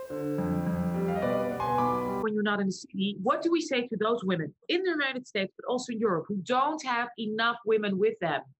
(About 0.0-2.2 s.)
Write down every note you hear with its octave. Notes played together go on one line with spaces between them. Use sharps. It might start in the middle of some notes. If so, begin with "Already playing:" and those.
Already playing: C5
D3
F2
F2
G3
F5
D#5
B2 B4 D5
B3
G#5 C6
B1 B5 D6
G3